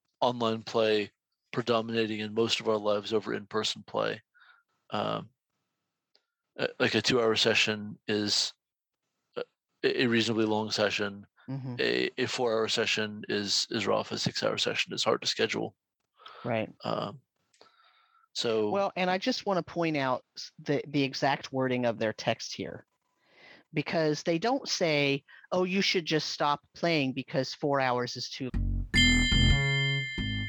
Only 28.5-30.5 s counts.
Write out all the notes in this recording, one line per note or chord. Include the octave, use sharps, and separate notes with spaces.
F#1
E1 A6 C7 G7
F1 E2
C#3
G#1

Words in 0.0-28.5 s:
online play predominating in most of our lives over in-person play, um, like a two-hour session is a, reasonably long session. Mhm. A, a four-hour session is is rough. A six-hour session is hard to schedule. right Um, so Well, and I just want to point out the the exact wording of their text here. because they don't say, "Oh, you should just stop playing because 4 hours is too